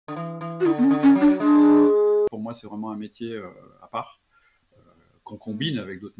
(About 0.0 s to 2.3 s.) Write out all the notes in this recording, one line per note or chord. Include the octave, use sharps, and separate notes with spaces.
D3
E3
E3
F#4
D3 E4
B3
C#4
D3
C#4
F#3
D4
G#3 D4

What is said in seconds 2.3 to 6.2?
pour moi c'est vraiment un métier euh, à part euh, qu'on combine avec d'autres